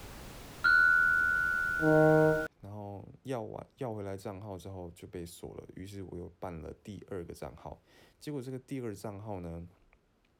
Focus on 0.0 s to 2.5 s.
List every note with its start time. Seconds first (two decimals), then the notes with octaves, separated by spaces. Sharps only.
0.64 F6 F#6
1.82 D#3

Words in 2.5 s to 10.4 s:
然后要完要回来账号之后就被锁了，于是我又办了第二个账号，结果这个第二账号呢，